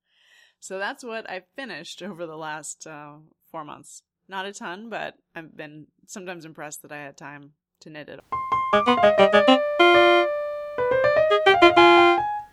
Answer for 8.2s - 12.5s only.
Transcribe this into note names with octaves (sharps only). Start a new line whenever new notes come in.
C6
C6
G#3 D6
B3 C6
F5
G#3 D#5
G3 D#5
G#3 D5
C4
F4
D5
B4
C5
D5
D#5
G#4
G4 G5
F5
F4 D#5
F5
F4 G#5
G5
G#5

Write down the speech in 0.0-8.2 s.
so that's what I finished over the last uh, four months. Not a ton, but I've been sometimes impressed that I had time to knit at